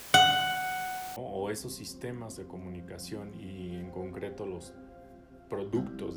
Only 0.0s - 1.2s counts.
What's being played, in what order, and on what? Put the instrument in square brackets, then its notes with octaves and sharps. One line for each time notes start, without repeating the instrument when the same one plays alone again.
[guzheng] F#5